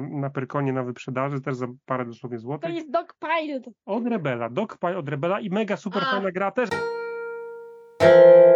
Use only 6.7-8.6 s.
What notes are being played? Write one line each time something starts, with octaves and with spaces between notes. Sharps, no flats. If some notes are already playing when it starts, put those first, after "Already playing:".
A#4
E3 F3 A#4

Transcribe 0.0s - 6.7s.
na Perkonie na wyprzedaży, też za parę dosłownie złotych. To jest Dogpile. Od Rebela, Dogpile od Rebela i mega super A, fajna gra też